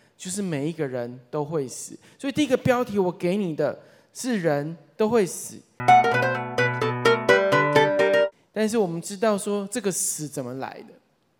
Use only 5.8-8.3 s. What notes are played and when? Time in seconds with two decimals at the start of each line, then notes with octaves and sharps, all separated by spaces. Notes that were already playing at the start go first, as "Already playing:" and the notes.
Already playing: B2
5.88 A3 F#5
6.04 A#4
6.11 B2 B4
6.22 C5
6.35 A3
6.58 B2 B4
6.81 B2 A4
7.05 A3 A#4
7.29 G3 B4
7.52 D3 B4
7.75 G3 A4
7.99 G3 A#4
8.13 A#4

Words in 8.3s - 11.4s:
但是我们知道说这个死怎么来的？